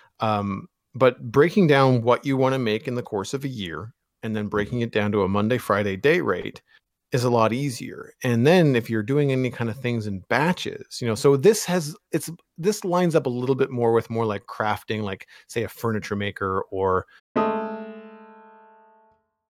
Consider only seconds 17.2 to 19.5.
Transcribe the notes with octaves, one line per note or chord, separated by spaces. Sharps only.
G#3 A3 D#6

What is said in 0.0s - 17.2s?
Um, but breaking down what you want to make in the course of a year and then breaking it down to a Monday, Friday day rate is a lot easier. And then if you're doing any kind of things in batches, you know, so this has it's this lines up a little bit more with more like crafting, like say a furniture maker or